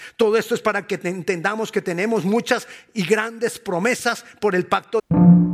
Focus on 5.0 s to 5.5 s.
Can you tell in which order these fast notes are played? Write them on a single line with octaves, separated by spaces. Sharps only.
E3 D4 F3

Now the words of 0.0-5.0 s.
Todo esto es para que entendamos que tenemos muchas y grandes promesas por el pacto